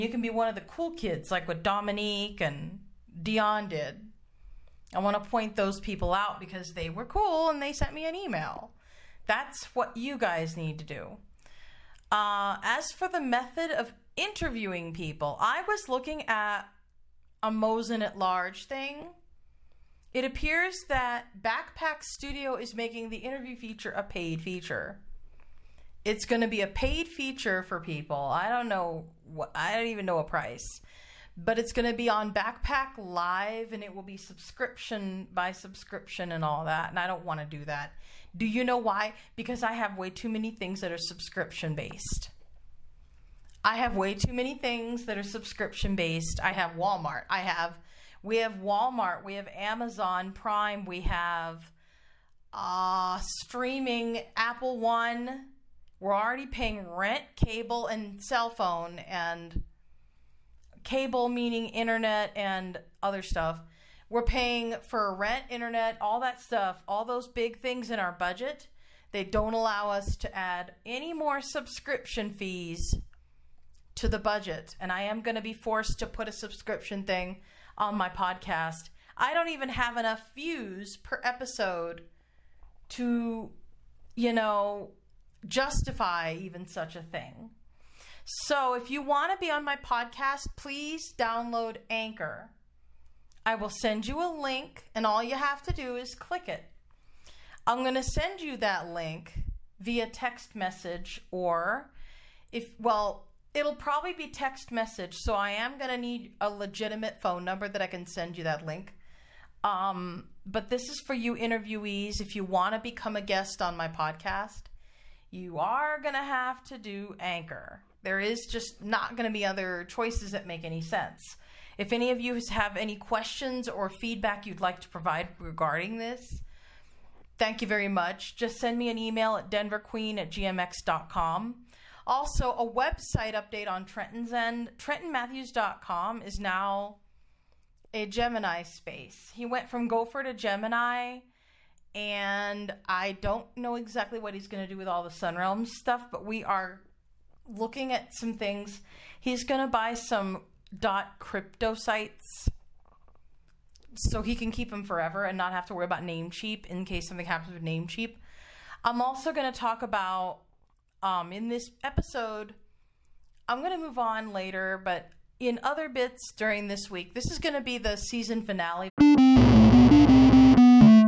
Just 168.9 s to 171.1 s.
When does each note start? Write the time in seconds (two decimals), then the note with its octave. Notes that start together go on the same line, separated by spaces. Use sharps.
169.00 D4
169.18 C4
169.36 B1 A2 B3
169.55 A3
169.73 B3
169.91 D4
170.08 C4
170.33 C4
170.57 B3
170.81 D3 A3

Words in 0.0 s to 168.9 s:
you can be one of the cool kids, like what Dominique and Dion did. I want to point those people out because they were cool and they sent me an email. That's what you guys need to do. Uh, as for the method of interviewing people, I was looking at a Mosen at Large thing it appears that Backpack Studio is making the interview feature a paid feature. It's going to be a paid feature for people. I don't know what, I don't even know a price. But it's going to be on Backpack Live and it will be subscription by subscription and all that. And I don't want to do that. Do you know why? Because I have way too many things that are subscription based. I have way too many things that are subscription based. I have Walmart. I have we have Walmart, we have Amazon Prime, we have uh, streaming Apple One. We're already paying rent, cable, and cell phone, and cable meaning internet and other stuff. We're paying for rent, internet, all that stuff, all those big things in our budget. They don't allow us to add any more subscription fees to the budget. And I am going to be forced to put a subscription thing on my podcast. I don't even have enough views per episode to, you know, justify even such a thing. So if you want to be on my podcast, please download Anchor. I will send you a link, and all you have to do is click it. I'm going to send you that link via text message, or if, well, It'll probably be text message, so I am going to need a legitimate phone number that I can send you that link. Um, but this is for you interviewees. If you want to become a guest on my podcast, you are going to have to do Anchor. There is just not going to be other choices that make any sense. If any of you have any questions or feedback you'd like to provide regarding this, thank you very much. Just send me an email at denverqueen at gmx.com. Also, a website update on Trenton's end. TrentonMatthews.com is now a Gemini space. He went from Gopher to Gemini, and I don't know exactly what he's going to do with all the Sun Sunrealm stuff, but we are looking at some things. He's going to buy some dot crypto sites so he can keep them forever and not have to worry about Namecheap in case something happens with Namecheap. I'm also going to talk about um, in this episode, I'm going to move on later, but in other bits during this week, this is going to be the season finale,